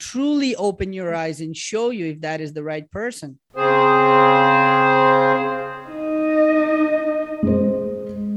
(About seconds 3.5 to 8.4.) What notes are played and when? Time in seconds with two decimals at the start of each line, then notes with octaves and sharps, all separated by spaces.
3.56 C#3 C4 G#4 C5
5.89 D#4 D#5
7.43 G#3 C5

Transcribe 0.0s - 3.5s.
truly open your eyes and show you if that is the right person